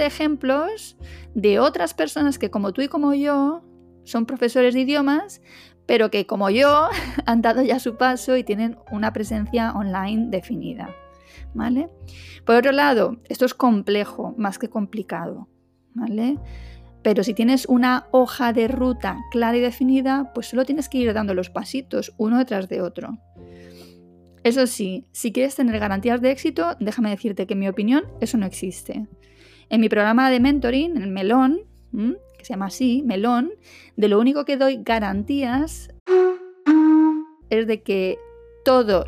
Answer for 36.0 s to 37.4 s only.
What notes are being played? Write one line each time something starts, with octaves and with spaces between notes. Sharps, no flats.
F#4
D4
D#4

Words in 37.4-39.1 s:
es de que todo